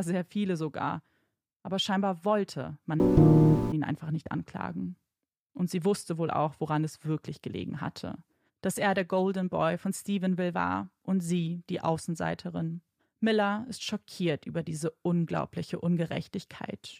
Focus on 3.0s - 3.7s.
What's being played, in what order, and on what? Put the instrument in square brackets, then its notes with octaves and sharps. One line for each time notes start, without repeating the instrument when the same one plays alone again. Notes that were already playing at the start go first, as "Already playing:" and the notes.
Already playing: [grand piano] A#2 F#3 B3 D4 G4
[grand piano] A#2 [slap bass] D#3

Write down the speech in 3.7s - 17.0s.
ihn einfach nicht anklagen. Und sie wusste wohl auch, woran es wirklich gelegen hatte dass er der Golden Boy von Stephenville war und sie die Außenseiterin. Miller ist schockiert über diese unglaubliche Ungerechtigkeit,